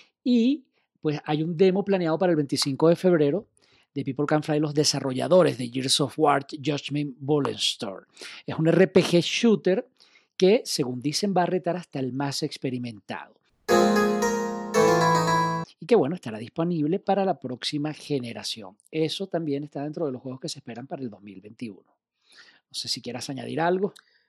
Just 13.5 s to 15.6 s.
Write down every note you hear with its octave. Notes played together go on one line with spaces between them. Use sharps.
A#2 F3 G#3 C4 G#4
G#4
A#4
A2 E3 A3 A4
F4
E4
D#4
E4